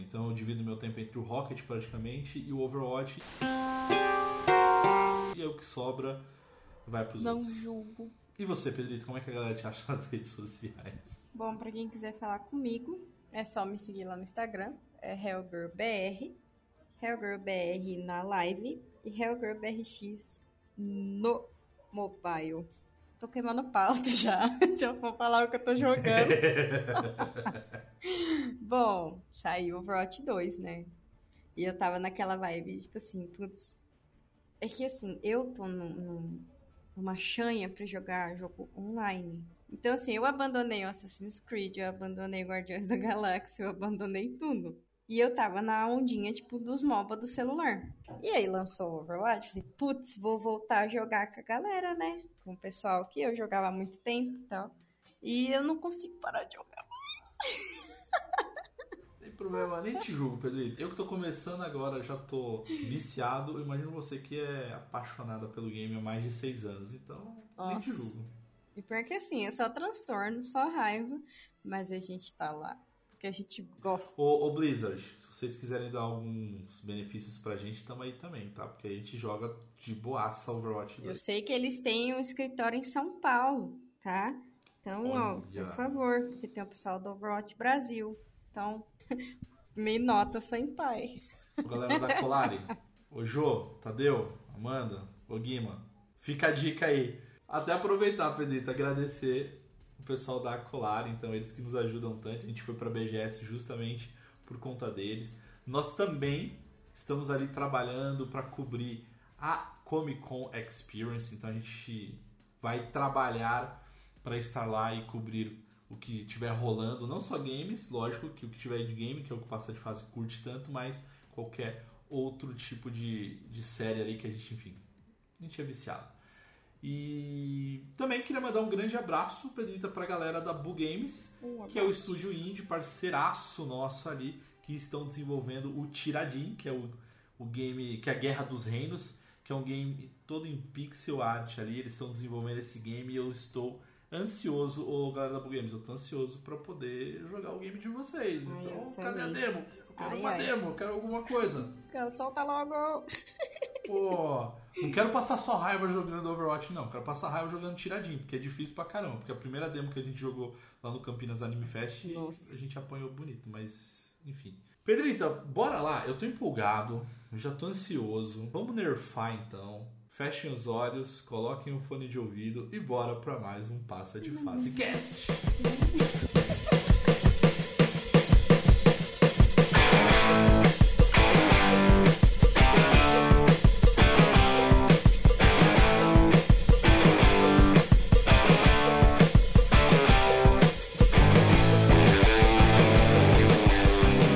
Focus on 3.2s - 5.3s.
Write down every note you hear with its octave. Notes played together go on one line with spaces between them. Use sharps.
C4
G4 G#4 D5 G#5
F#4 A#4 C5
G3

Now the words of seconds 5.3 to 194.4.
E é o que sobra vai pros Não outros. julgo. E você, Pedrito, como é que a galera te acha nas redes sociais? Bom, pra quem quiser falar comigo, é só me seguir lá no Instagram. É HellGirlBR. HellGirlBR na live e HellGirlBRX no mobile. Tô queimando pauta já, se eu for falar o que eu tô jogando. Bom, saiu o Overwatch 2, né? E eu tava naquela vibe, tipo assim, putz. É que assim, eu tô num, num- numa chanha pra jogar jogo online. Então, assim, eu abandonei o Assassin's Creed, eu abandonei Guardiões da Galáxia, eu abandonei tudo. E eu tava na ondinha, tipo, dos MOBA do celular. E aí lançou o Overwatch, falei, putz, vou voltar a jogar com a galera, né? Com o pessoal que eu jogava há muito tempo e tal. E eu não consigo parar de jogar. Tem problema, nem te julgo, Pedrito. Eu que tô começando agora, já tô viciado. Eu imagino você que é apaixonada pelo game há mais de seis anos, então nem te Nossa. julgo. E pior que assim, é só transtorno, só raiva, mas a gente tá lá. Que a gente gosta. Ô, ô, Blizzard, se vocês quiserem dar alguns benefícios pra gente, tamo aí também, tá? Porque a gente joga de boaça Overwatch 2. Eu sei que eles têm um escritório em São Paulo, tá? Então, ó, Olha. por favor, porque tem o pessoal do Overwatch Brasil. Então, me nota sem pai. Ô, galera da Colari, ô Jô, Tadeu, Amanda, ô Guima, fica a dica aí. Até aproveitar, Pedrito, agradecer o pessoal da Colari, então eles que nos ajudam tanto. A gente foi pra BGS justamente por conta deles. Nós também estamos ali trabalhando para cobrir a Comic Con Experience, então a gente vai trabalhar para estar lá e cobrir o que tiver rolando, não só games, lógico que o que tiver de game, que é o que passa de fase curte tanto, mas qualquer outro tipo de, de série ali que a gente, enfim, a gente é viciado. E também queria mandar um grande abraço, Pedrita, pra galera da Bu Games, Um que é o estúdio indie, parceiraço nosso ali, que estão desenvolvendo o Tiradim, que é o, o game, que é a Guerra dos Reinos, que é um game todo em pixel art ali, eles estão desenvolvendo esse game e eu estou ansioso, ô galera da Bu Games, eu tô ansioso pra poder jogar o game de vocês. Ai, então, cadê a demo? Eu quero Ai, uma ai. demo, eu quero alguma coisa. Solta logo! Pô, não quero passar só raiva jogando Overwatch, não. Quero passar raiva jogando tiradinho, porque é difícil pra caramba. Porque a primeira demo que a gente jogou lá no Campinas Anime Fest, Nossa. a gente apanhou bonito, mas enfim. Pedrita, bora lá. Eu tô empolgado, eu já tô ansioso. Vamos nerfar então. Fechem os olhos, coloquem o fone de ouvido e bora pra mais um Passa de Fase Cast.